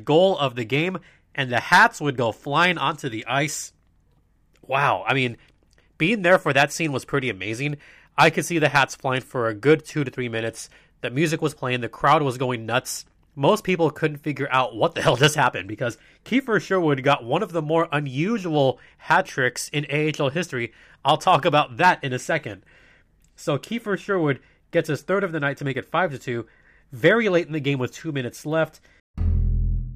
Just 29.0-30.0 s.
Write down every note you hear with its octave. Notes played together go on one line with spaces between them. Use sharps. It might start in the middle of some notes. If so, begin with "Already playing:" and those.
E1 G3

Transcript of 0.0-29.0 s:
goal of the game, and the Hats would go flying onto the ice. Wow, I mean, being there for that scene was pretty amazing. I could see the Hats flying for a good two to three minutes. The music was playing, the crowd was going nuts. Most people couldn't figure out what the hell just happened because Kiefer Sherwood got one of the more unusual hat tricks in AHL history. I'll talk about that in a second. So Kiefer Sherwood gets his third of the night to make it 5 to 2. Very late in the game with 2 minutes left,